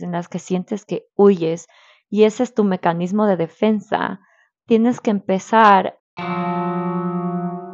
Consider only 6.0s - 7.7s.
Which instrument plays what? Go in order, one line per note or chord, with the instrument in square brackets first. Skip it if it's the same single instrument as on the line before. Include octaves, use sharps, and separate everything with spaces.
[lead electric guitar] F3 F#3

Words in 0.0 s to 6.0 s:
en las que sientes que huyes y ese es tu mecanismo de defensa, tienes que empezar